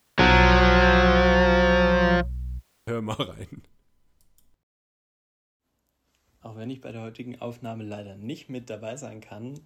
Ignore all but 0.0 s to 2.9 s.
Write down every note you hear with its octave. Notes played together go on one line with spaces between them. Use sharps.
B1 F3 F#3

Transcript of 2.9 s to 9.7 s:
hören mal rein. Auch wenn ich bei der heutigen Aufnahme leider nicht mit dabei sein kann,